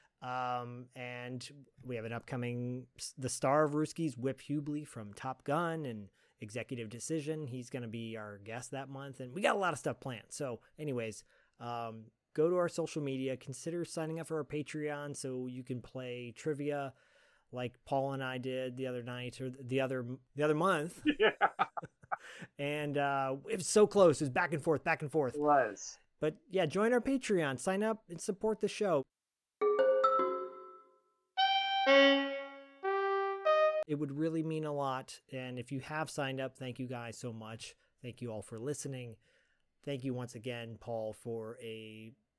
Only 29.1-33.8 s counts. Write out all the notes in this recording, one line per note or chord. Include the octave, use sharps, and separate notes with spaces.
G#4
C5
E6
F#4
G5
C#4
G4
D#5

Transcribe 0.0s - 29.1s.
Um, and we have an upcoming, the star of Russkies, Whip Hubley from Top Gun and Executive Decision. He's going to be our guest that month. And we got a lot of stuff planned. So, anyways, um, go to our social media, consider signing up for our Patreon so you can play trivia like Paul and I did the other night or the other the other month. Yeah, And uh, it was so close. It was back and forth, back and forth. it was. But yeah, join our Patreon, sign up and support the show.